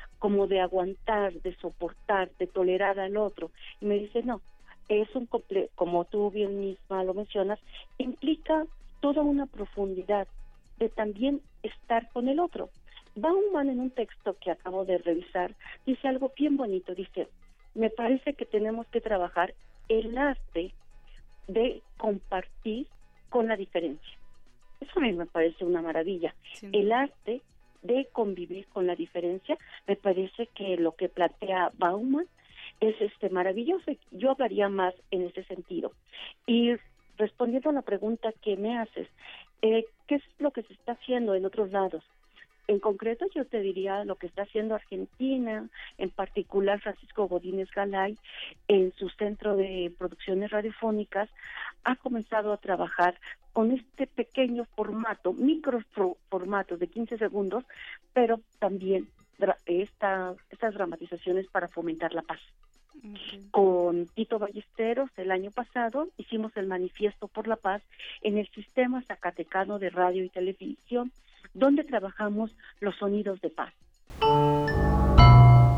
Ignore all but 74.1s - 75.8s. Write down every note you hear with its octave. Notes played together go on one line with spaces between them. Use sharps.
D3 A4 A5
G1 C2 A6
B2 F5 B5 E6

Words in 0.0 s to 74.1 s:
como de aguantar, de soportar, de tolerar al otro. Y me dice, no, es un complejo, como tú bien misma lo mencionas, implica toda una profundidad de también estar con el otro. Bauman en un texto que acabo de revisar dice algo bien bonito, dice, me parece que tenemos que trabajar el arte de compartir con la diferencia. Eso a mí me parece una maravilla. El arte de convivir con la diferencia, me parece que lo que plantea Bauman es este maravilloso. Yo hablaría más en ese sentido. Y respondiendo a la pregunta que me haces, eh, ¿qué es lo que se está haciendo en otros lados? En concreto, yo te diría lo que está haciendo Argentina, en particular Francisco Godínez Galay, en su centro de producciones radiofónicas, ha comenzado a trabajar con este pequeño formato, micro formato de 15 segundos, pero también esta, estas dramatizaciones para fomentar la paz. Con Tito Ballesteros el año pasado hicimos el Manifiesto por la Paz en el Sistema Zacatecano de Radio y Televisión ¿Dónde trabajamos los sonidos de paz?